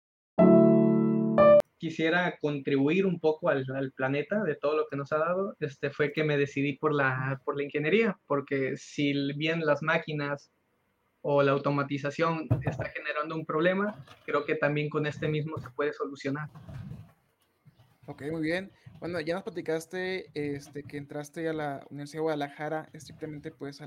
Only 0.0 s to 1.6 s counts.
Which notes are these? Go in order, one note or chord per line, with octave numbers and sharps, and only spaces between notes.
D3 F#3 A3 E4 E5
D5